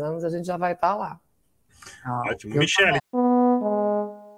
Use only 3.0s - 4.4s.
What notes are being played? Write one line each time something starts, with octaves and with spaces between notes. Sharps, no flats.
B3
G#3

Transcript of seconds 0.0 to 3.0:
anos, a gente já vai estar tá lá. Ah, Ótimo. Michele,